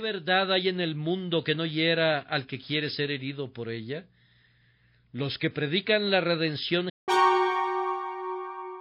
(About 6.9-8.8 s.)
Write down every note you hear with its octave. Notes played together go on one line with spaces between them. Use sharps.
F#4 G5 A#5 C#6 D6